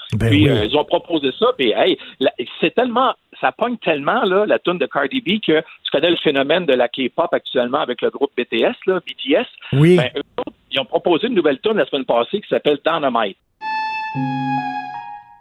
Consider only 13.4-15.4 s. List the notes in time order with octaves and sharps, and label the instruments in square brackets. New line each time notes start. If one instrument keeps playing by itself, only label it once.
[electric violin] A5
[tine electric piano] C#3 C4 [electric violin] G#5
[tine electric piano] F#5
A#5